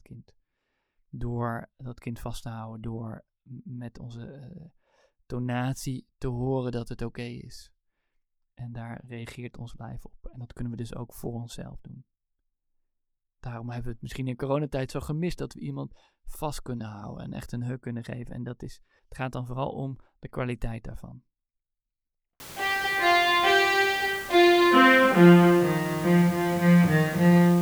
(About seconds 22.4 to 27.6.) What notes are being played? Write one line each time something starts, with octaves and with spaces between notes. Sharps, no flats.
G4
F4
G4
F4
C4
F3
D#3
F3
F3
F3
D#3
F3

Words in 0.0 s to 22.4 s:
kind. Door dat kind vast te houden, door met onze uh, tonatie te horen dat het oké is. En daar reageert ons lijf op. En dat kunnen we dus ook voor onszelf doen. Daarom hebben we het misschien in coronatijd zo gemist dat we iemand vast kunnen houden en echt een huk kunnen geven. En dat is, het gaat dan vooral om de kwaliteit daarvan.